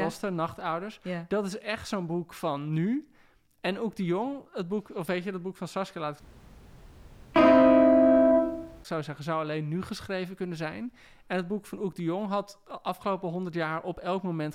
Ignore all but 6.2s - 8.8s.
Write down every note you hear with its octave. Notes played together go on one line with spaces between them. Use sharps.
C4 D#4 E4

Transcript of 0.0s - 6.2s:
Koster, Nachtouders. Ja. Dat is echt zo'n boek van nu. En ook de Jong, het boek, of weet je, het boek van Saskia, laat ik